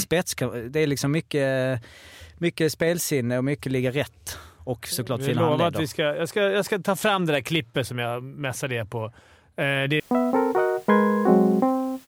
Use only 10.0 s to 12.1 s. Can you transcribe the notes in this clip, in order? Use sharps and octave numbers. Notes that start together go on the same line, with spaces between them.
B3 E5
C4 A4 A#4
F#4 A#4 D#5 F#5
G#3 A#4 B4 C6 G#6
F#3 G#3 C4 F#4
C4